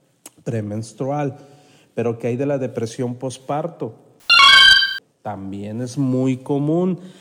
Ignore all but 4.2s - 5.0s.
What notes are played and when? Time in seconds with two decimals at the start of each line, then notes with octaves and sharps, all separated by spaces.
4.30 F6
4.39 C#6
4.48 G6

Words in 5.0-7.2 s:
También es muy común,